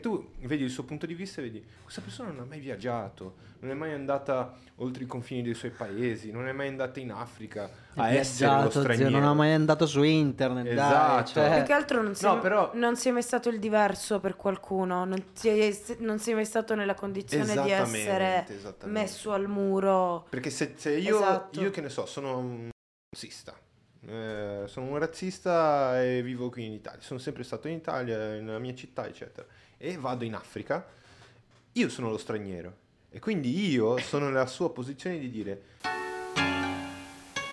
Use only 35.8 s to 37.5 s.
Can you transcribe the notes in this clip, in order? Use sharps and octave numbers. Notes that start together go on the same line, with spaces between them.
F#4 A4
F#2 D5 F5 G#5 A5
G5
C#5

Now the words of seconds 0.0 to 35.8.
tu vedi il suo punto di vista e vedi questa persona non ha mai viaggiato, non è mai andata oltre i confini dei suoi paesi, non è mai andata in Africa a Ha essere lo viaggiato, zio, straniero. non ha mai andato su internet, dai, Esatto. cioè- Più che altro non sei, No, però- non sei mai stato il diverso per qualcuno, non, sei, non sei mai stato nella condizione di essere messo al muro. Perché se, se io, Esatto. io che ne so, sono un razzista, eh, sono un razzista e vivo qui in Italia, sono sempre stato in Italia, nella mia città, eccetera, e vado in Africa, io sono lo straniero. E quindi io sono nella sua posizione di dire